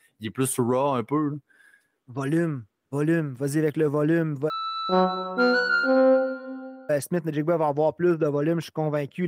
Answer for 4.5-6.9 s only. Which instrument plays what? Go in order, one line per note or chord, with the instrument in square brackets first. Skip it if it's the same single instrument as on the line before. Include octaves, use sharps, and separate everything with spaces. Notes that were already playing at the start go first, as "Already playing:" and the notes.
Already playing: [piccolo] E6
[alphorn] F#3
[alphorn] B3 [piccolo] F6
[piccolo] F#6
F6
[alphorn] C4